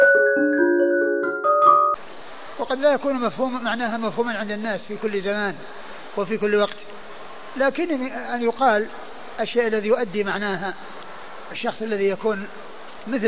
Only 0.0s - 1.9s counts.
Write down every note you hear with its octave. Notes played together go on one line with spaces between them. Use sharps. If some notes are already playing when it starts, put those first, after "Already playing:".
Already playing: C#5 F#6
G#4
G#6
D4
G#6
F4 G6
C#5
F#6
G#4
F#4 F6
D5 D#6
D#6
F#4 D6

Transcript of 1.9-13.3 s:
وقد لا يكون مفهوم معناها مفهوما عند الناس في كل زمان وفي كل وقت. لكن أن يقال الشيء الذي يؤدي معناها الشخص الذي يكون مثل